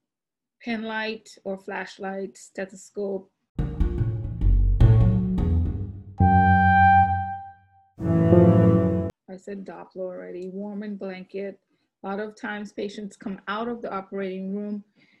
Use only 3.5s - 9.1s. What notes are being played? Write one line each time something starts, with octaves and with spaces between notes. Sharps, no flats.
D#3
F4
A2
E3
F#1
A2
F#3
E2
G2
F#2 G5
F#2 A2 E3
F3